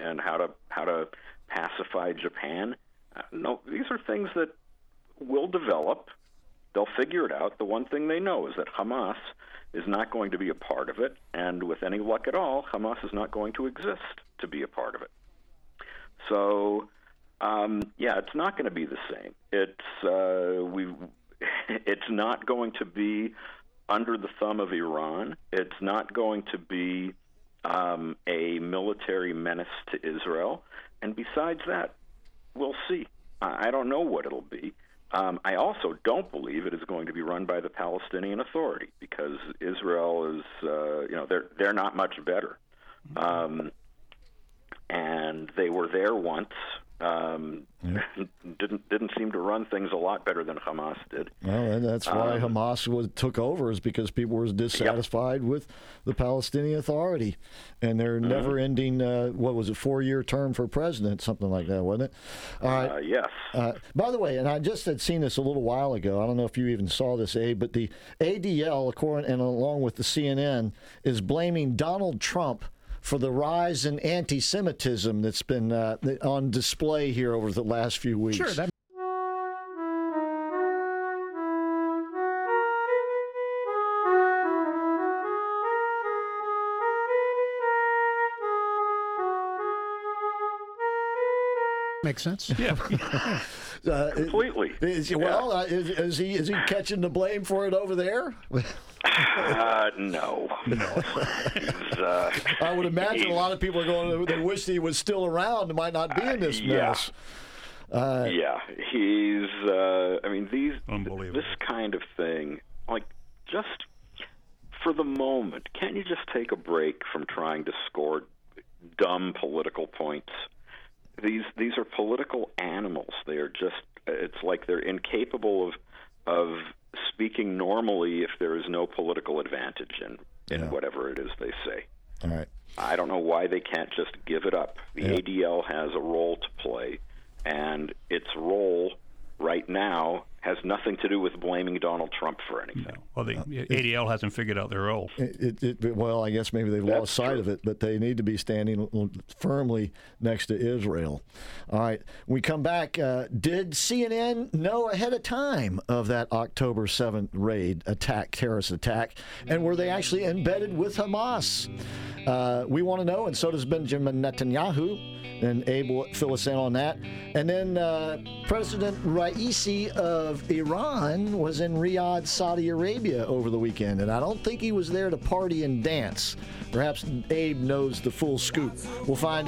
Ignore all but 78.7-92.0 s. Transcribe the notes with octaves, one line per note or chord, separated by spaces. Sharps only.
F#4
E4
D#4
F#4
E4
F#4
A#4
B4
B4
B4
G#4
F#4
E4
D#4
E4
F#4
G#4
A#4
G#4
G#4
A#4
B4
B4
A#4
G#4
G#4
F#4
G#4
A#4
B4
A#4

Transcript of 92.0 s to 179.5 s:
makes sense. Yeah. Uh, Completely. Is, well, uh, is, is he is he catching the blame for it over there? Uh, no. No. Uh, I would imagine a lot of people are going. They wish he was still around and might not be in this yeah. mess. Uh, yeah, he's. Uh, I mean, these Unbelievable. this kind of thing, like just for the moment, can't you just take a break from trying to score dumb political points? These these are political animals. They are just. It's like they're incapable of of speaking normally if there is no political advantage in in Yeah. whatever it is they say. All right. I don't know why they can't just give it up. The Yeah. ADL has a role to play, and its role right now has nothing to do with blaming Donald Trump for anything. Well, the ADL hasn't figured out their role. It, it, it, well, I guess maybe they've lost sight of it, but they need to be standing firmly next to Israel. All right. When we come back. Uh, did CNN know ahead of time of that October 7th raid attack, terrorist attack? And were they actually embedded with Hamas? Uh, we want to know, and so does Benjamin Netanyahu. And Abe will fill us in on that. And then uh, President Raisi of Iran was in Riyadh, Saudi Arabia over the weekend. And I don't think he was there to party and dance. Perhaps Abe knows the full scoop. We'll find